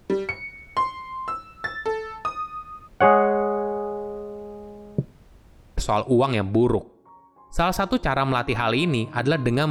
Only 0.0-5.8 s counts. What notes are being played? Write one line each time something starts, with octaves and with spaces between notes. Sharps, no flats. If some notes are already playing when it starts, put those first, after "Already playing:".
G3
C#7
C6
E6
A6
A4
D#6
G#3 G#4 C#5 F#5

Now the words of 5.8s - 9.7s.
soal uang yang buruk. Salah satu cara melatih hal ini adalah dengan